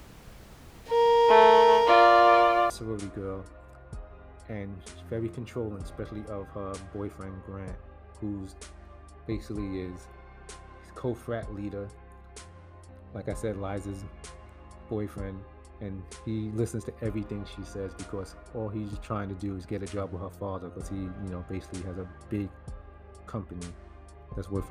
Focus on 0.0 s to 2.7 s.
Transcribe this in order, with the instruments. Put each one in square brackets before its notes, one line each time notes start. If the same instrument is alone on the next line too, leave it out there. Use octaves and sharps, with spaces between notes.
[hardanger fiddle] A#4
[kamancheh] A3
F4 D5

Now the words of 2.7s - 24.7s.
sorority girl, and very controlling, especially of her boyfriend Grant, who's basically is co-frat leader. Like I said, Liza's boyfriend, and he listens to everything she says because all he's trying to do is get a job with her father because he, you know, basically has a big company that's worth